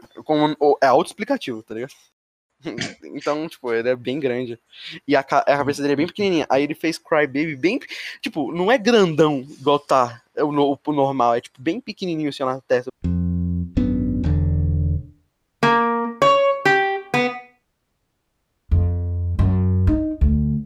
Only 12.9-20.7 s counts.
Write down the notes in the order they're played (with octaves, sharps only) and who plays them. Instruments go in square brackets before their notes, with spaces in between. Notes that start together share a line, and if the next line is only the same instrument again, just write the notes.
[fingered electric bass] F2
G#1 F#2 B3 D4
E1 E2 D3
[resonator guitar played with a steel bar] A#3
C#5
G4
B3
[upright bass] F2
F#2
D#4
D2